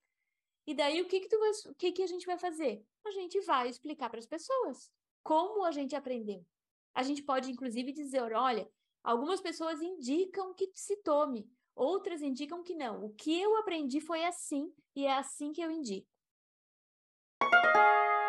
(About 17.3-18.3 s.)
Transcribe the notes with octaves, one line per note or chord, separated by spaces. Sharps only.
C#6
F5
D#5
G#4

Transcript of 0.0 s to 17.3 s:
E daí o que que, tu vai, o que que a gente vai fazer? A gente vai explicar para as pessoas como a gente aprendeu. A gente pode inclusive dizer, olha, algumas pessoas indicam que se tome, outras indicam que não. O que eu aprendi foi assim e é assim que eu indico.